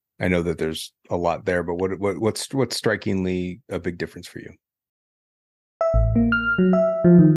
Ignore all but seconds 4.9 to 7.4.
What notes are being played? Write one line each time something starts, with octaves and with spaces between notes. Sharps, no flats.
E5
A1
A#3
F6
F#3
E5
F3
D#3